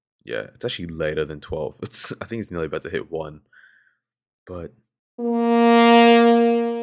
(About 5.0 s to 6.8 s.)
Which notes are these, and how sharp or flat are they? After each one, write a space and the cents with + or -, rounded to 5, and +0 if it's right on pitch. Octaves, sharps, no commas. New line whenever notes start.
A#3 +5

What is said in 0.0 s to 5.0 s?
Yeah, it's actually later than twelve. It's I think it's nearly about to hit one. But